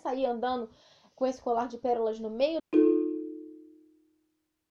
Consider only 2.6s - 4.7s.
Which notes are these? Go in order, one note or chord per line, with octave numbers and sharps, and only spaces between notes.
D#4 F4 A4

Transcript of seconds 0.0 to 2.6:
sair andando com esse colar de pérolas no meio